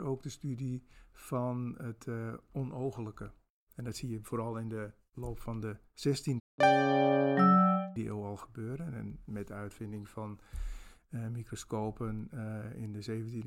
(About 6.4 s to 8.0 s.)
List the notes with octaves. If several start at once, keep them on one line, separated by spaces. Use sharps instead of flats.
C#3 D5 G5
F#3 E6